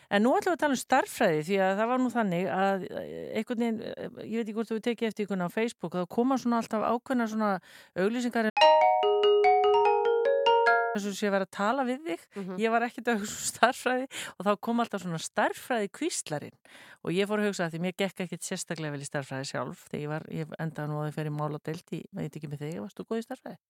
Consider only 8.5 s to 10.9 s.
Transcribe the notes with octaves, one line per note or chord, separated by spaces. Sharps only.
G#5
D#5 A#5
F#5
G#4
G#4
F#5
G#4
A#5
A#4 G#5
A#4
C#5
A#4 A#5
F5 F6 G#6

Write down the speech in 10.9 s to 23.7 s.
eins og sé að vera að tala við þig. Ég var ekkert að hugsa um starffræði og þá kom alltaf svona starffræði kvíslarinn og ég fór að hugsa að því mér gekk ekkit sérstaklega vel í starffræði sjálf þegar ég var, ég endaði nú að það fer í mál og deilt í, veit ekki með þig, varstu góð í starffræði?